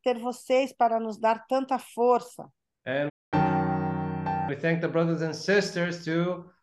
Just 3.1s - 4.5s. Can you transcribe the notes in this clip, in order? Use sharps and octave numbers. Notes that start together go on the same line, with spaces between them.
F#2 D#3 F#3 G5 A5
G5 A5